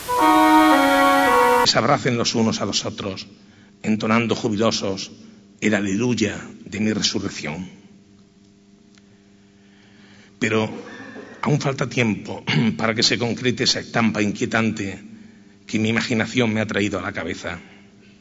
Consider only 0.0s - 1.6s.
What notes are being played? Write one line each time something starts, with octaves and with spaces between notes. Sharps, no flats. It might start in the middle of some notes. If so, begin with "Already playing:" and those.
B4
D#4 F#4 A#4
C#4
B3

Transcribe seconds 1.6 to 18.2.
se abracen los unos a los otros, entonando jubilosos el aleluya de mi resurrección. Pero aún falta tiempo para que se concrete esa estampa inquietante que mi imaginación me ha traído a la cabeza.